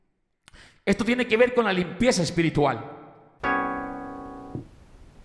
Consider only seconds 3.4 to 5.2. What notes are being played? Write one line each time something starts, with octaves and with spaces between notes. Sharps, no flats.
C2 B3 C#4 G4 C#5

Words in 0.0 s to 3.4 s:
Esto tiene que ver con la limpieza espiritual.